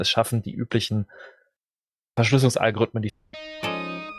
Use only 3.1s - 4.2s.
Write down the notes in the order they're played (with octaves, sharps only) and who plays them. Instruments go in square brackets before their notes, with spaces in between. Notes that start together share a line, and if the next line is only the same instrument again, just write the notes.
[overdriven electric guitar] D#4
[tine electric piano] F3 C#4 [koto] G#3 A4 D5 [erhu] D#6